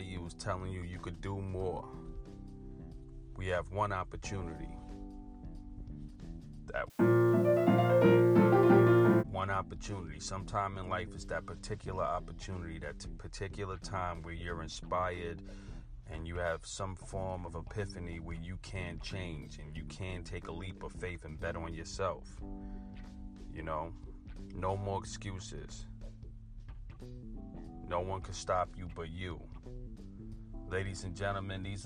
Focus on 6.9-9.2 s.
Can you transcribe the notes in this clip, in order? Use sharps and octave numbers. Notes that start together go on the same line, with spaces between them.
A#2 F3
A#2 F3 E5
D5
E5
A#2 F3 F5
F5
C5
A#2 F3 A#4
A#2 F3 A4
G4
F4
A#2 F3 G4
F4
A2 F3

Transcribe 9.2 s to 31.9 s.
one opportunity, sometime in life, is that particular opportunity, that particular time where you're inspired and you have some form of epiphany where you can change and you can take a leap of faith and bet on yourself. You know, no more excuses. No one can stop you but you. Ladies and gentlemen, these